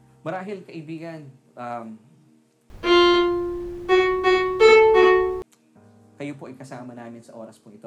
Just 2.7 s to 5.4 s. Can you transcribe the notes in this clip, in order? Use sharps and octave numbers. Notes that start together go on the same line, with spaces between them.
F4
F#4
F#4
A4
F#4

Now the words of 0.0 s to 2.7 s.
Marahil kaibigan, um,